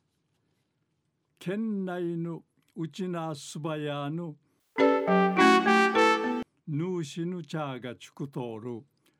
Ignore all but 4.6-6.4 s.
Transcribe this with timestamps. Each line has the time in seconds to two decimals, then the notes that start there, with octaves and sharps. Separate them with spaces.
4.78 C#4 G4 A4 B4 D5
5.07 F#3 G4
5.37 A3 C#4 E4 F#4
5.66 A3 G4
5.95 E4 A4 B4
6.24 B3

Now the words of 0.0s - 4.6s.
県内のうちなすばやの